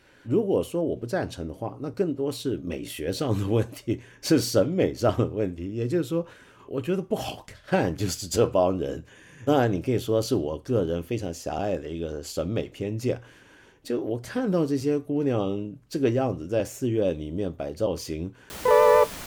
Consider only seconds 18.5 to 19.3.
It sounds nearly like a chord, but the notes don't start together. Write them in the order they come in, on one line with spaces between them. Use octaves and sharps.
B4 A4 D5